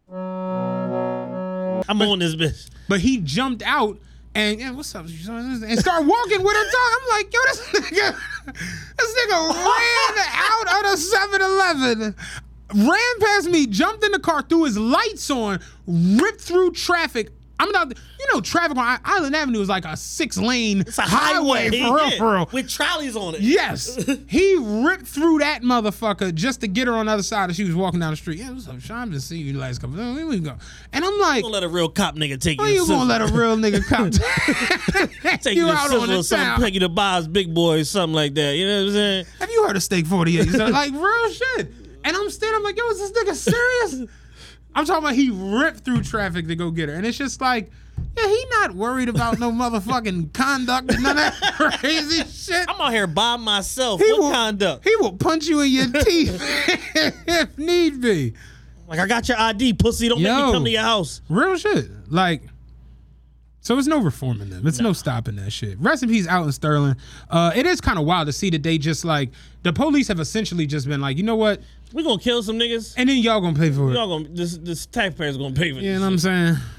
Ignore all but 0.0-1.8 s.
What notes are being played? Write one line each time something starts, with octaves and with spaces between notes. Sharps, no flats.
F#3
B2
F#3
F#3
A2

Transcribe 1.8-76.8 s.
I'm on this bitch. But he jumped out and yeah, what's up? And started walking with her. Dog. I'm like, yo, this nigga, this nigga ran out of the 7-Eleven, ran past me, jumped in the car, threw his lights on, ripped through traffic. I'm not, you know, traffic on Island Avenue is like a six lane It's a highway, highway, for real, yeah, for real. with trolleys on it. Yes, he ripped through that motherfucker just to get her on the other side as she was walking down the street. Yeah, what's up, Sean? I've been seeing you the last couple. Of Here we go. And I'm like, Don't let a real cop nigga take you. you gonna let a real nigga come take take you, you out on or the something, town? take you to Bob's Big Boy or something like that. You know what I'm saying? Have you heard of Steak 48? He like real shit. And I'm standing, I'm like, yo, is this nigga serious? I'm talking about he ripped through traffic to go get her. And it's just like, yeah, he not worried about no motherfucking conduct none of that crazy shit. I'm out here by myself. He what will- conduct? He will punch you in your teeth if need be. Like I got your ID, pussy. Don't make me come to your house. Real shit. Like, so it's no reforming them. It's no, stopping that shit. Rest in peace, Alton Sterling. Uh, it is kind of wild to see that they just like the police have essentially just been like, you know what, We gonna kill some niggas. and then y'all gonna pay for it. Y'all gonna this this taxpayers gonna pay for You know what I'm saying?